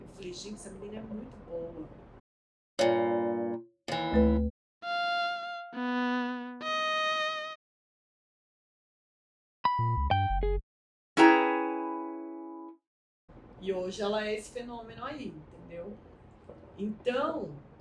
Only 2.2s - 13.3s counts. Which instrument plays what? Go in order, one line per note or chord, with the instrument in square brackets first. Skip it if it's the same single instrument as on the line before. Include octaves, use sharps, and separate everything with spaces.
[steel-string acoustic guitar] G2 A#2 [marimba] C#5
[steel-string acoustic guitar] D#2 E3
[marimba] D2 A3 B4
[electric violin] F5
B3
D#5
[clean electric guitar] B5
[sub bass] A#2
C#2
[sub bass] G2 [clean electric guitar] G5
[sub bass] F#1
[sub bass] F#1 [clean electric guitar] G#4
[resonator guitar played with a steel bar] C#4 E4 G#4 B4 G5 A#5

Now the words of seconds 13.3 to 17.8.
E hoje ela é esse fenômeno aí, entendeu? Então,